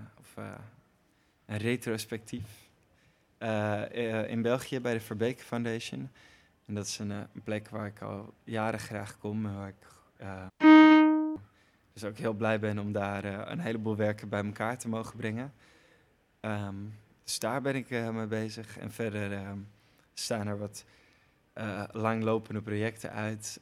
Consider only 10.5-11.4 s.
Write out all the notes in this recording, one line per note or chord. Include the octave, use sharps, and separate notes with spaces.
D#4